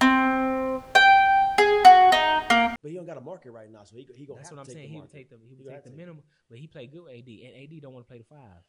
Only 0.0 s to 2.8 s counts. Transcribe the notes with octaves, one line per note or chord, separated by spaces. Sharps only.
C4
G5
G#4
F#4
D#4
A#3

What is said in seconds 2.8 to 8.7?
But he don't got a market right now, so he he gonna That's have what I'm saying. the He would take the he would gonna take the to minimum, but he played good with AD, and AD don't want to play the five.